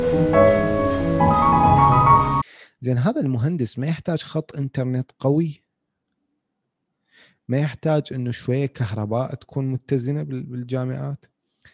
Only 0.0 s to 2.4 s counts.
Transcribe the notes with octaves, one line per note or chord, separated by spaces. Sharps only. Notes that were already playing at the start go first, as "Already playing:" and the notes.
Already playing: E2 B4
D#3
G#2 C#5 E5
D#3
F#2
E3
D#2 G#5 B5
B5 D#6
C#3 E3 A#5 C#6
G#5 B5
C#2 G#5 B5
A#5 C#6
B2
B5 D#6
C#2 A#5 C#6